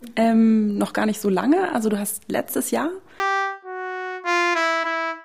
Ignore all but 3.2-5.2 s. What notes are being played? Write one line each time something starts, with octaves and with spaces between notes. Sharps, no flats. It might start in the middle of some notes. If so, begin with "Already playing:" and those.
Already playing: G4
F#4
F4
E4
E4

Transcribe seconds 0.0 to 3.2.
ähm, noch gar nicht so lange, also du hast letztes Jahr